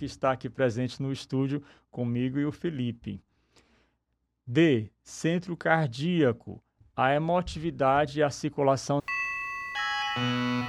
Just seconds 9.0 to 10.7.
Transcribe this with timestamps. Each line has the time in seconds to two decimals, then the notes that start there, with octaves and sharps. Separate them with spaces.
9.08 C#6 B6 E7
9.75 G#5 E6 A#6 F#7
10.01 B6 D#7 F#7
10.16 B2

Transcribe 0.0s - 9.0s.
está aqui presente no estúdio comigo e o Felipe. D. Centro cardíaco, a emotividade e a circulação